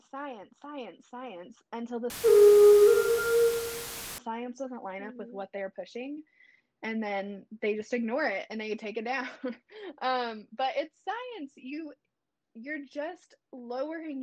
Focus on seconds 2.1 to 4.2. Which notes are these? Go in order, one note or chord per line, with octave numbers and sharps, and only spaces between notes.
A#4
G#4
G#4
A#4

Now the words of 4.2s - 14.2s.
science doesn't line up with Mhm. what they're pushing. And then they just ignore it and they take it down. um, but it's science. You you're just lowering